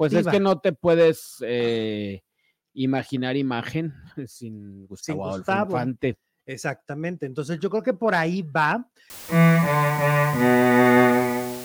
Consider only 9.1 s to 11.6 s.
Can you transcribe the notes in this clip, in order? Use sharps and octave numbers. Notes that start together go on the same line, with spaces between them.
E3
D3
D3
B2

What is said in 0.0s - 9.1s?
Pues es que no te puedes... Eh imaginar imagen sin Gustavo, Infante. Exactamente. Entonces yo creo que por ahí va.